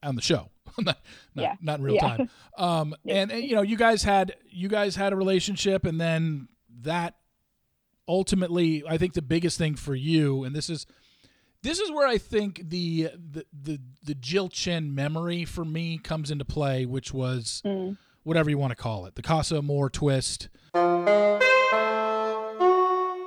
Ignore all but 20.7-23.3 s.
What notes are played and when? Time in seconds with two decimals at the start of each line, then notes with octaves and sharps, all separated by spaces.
20.75 F3
21.07 G#3
21.41 C5
21.72 A3
22.60 F#4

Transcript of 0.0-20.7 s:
On the show, not not, Yeah. not in real Yeah. time. Um, and, and you know, you guys had you guys had a relationship, and then that ultimately, I think the biggest thing for you, and this is this is where I think the the the, the Jill Chin memory for me comes into play, which was Mm. whatever you want to call it, the Casa Amor twist,